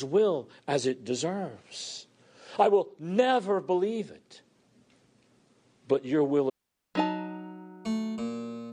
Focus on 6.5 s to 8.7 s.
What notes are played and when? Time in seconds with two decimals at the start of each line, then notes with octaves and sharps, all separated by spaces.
6.95 F#3 D#4 A5
7.85 A3
8.18 A#2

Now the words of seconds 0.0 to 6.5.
will as it deserves. I will never believe it. But your will